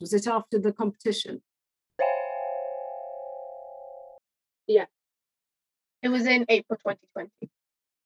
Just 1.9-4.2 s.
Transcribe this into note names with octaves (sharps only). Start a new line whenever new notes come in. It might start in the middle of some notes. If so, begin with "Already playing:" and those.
C5 C#5 E5 F5 G5 G#5